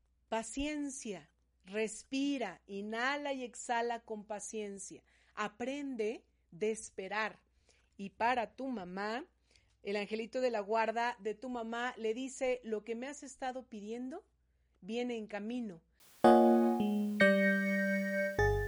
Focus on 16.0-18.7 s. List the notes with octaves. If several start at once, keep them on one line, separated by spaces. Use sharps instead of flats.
A#3 F4 C#5 D#5 F#5 G#5
G#3
G3 D5 G6 A#6 C#7
G1 G#4 A6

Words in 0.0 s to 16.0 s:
paciencia, respira, inhala y exhala con paciencia. Aprende de esperar. Y para tu mamá, el angelito de la guarda de tu mamá le dice, lo que me has estado pidiendo viene en camino,